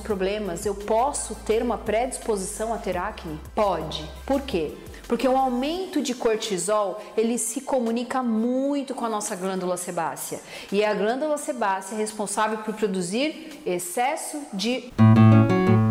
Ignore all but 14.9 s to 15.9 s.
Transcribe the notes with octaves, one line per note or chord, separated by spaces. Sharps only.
A2
A2
C#4
F#3
A2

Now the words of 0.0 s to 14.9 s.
problemas, eu posso ter uma predisposição a ter acne? Pode. Por quê? Porque o aumento de cortisol, ele se comunica muito com a nossa glândula sebácea. E é a glândula sebácea responsável por produzir excesso de